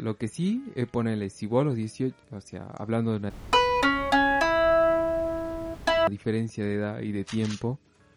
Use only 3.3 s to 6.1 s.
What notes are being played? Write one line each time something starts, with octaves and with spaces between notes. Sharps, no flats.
B4
C#4
C#4
E4
E4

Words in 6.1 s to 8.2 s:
diferencia de edad y de tiempo,